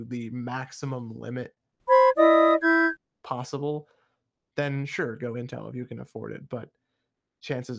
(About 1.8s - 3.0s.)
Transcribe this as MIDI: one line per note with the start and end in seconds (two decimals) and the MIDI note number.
1.88 2.09 72
1.88 2.09 83
1.88 2.09 92
2.17 2.55 64
2.17 2.55 74
2.17 2.55 75
2.17 2.55 87
2.61 2.85 64
2.61 2.85 91
2.61 2.85 92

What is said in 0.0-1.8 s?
the maximum limit